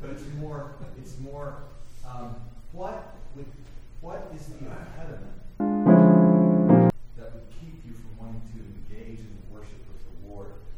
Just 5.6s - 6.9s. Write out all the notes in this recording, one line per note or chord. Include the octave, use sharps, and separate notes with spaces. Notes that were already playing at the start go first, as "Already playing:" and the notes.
Already playing: G#3 D4 F4
D3 F3 G#3 C#4 E4
A#2 F3 A#3 D#4 G4